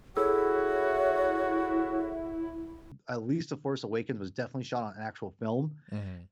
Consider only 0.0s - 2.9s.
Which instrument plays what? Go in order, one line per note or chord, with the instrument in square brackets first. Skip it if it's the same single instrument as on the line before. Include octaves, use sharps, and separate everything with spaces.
[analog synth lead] E4 [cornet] F#4 [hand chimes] G#4 A4 E6 [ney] C#5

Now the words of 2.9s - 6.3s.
at least The Force Awakens was definitely shot on an actual film Mhm.